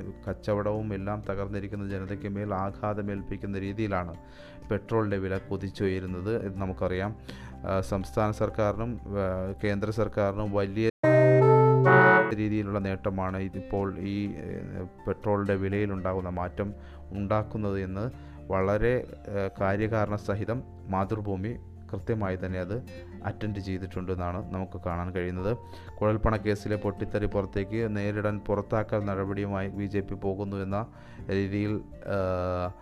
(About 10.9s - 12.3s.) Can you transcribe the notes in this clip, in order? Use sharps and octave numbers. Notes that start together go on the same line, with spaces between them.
C3 D#4
A4
A2 C#3 F#3 F#4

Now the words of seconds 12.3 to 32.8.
രീതിയിലുള്ള നേട്ടമാണ് ഇതിപ്പോൾ ഈ ഏഹ്, പെട്രോളിന്റെ വിലയിലുണ്ടാകുന്ന മാറ്റം ഉണ്ടാക്കുന്നത് എന്ന് വളരെ കാര്യകാരണ സഹിതം മാതൃഭൂമി കൃത്യമായി തന്നെ അത് അറ്റൻഡ് ചെയ്തിട്ടുണ്ടെന്നാണ് നമുക്ക് കാണാൻ കഴിയുന്നത്. കുഴൽപ്പണ കേസിലെ പൊട്ടിത്തെറി പുറത്തേക്ക് നേരിടാൻ പുറത്താക്കൽ നടപടിയുമായി ബി ജെ പി പോകുന്നു എന്ന രീതിയിൽ